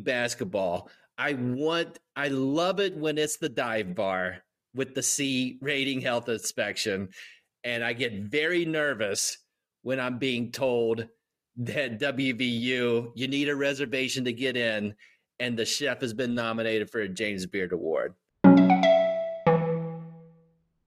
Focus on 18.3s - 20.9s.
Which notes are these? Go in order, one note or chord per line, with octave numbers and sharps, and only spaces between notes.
B2 F#3 C#4
E5
F#5
E5
E3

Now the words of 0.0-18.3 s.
basketball, I want, I love it when it's the dive bar with the C rating health inspection. And I get very nervous when I'm being told that WVU, you need a reservation to get in, and the chef has been nominated for a James Beard Award.